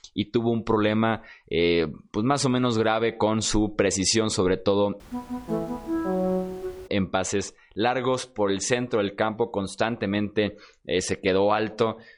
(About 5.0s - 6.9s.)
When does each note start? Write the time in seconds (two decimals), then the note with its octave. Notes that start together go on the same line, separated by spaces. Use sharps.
5.11 B3
5.29 B3
5.48 E3 A3
5.67 B3
5.86 E4
6.05 F#3
6.62 F#4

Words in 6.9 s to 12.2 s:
en pases largos por el centro del campo, constantemente eh, se quedó alto.